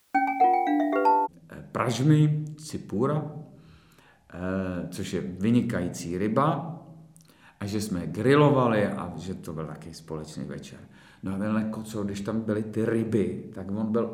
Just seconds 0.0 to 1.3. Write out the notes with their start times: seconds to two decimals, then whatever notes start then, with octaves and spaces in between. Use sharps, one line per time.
0.14 C#4 G5
0.27 G#5
0.40 F4 A#4 F#5
0.53 G5
0.67 D4 F5
0.80 E5
0.92 G4 B4 E5
1.05 A5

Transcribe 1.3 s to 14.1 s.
eh, pražmy, cipura, což je vynikající ryba, a že jsme grilovali a že to byl taky společný večer. No a tenhle kocour, když tam byly ty ryby, tak on byl